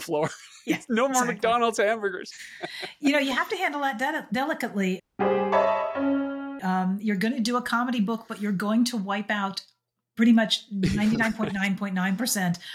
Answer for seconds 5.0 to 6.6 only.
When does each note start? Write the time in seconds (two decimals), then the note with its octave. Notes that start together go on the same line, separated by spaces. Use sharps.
5.19 G3 G4 G#4 C5
5.52 C#5 D#5 E5 A5 B5 C#6
5.95 C#4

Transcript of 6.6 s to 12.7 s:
Um, you're going to do a comedy book, but you're going to wipe out pretty much 99.9.9%